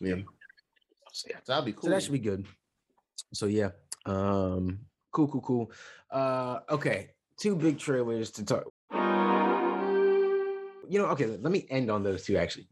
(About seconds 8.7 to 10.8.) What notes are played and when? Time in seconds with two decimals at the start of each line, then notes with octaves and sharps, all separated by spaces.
8.92 G3 B3 C#4 D#4 F4 A#4
9.77 G4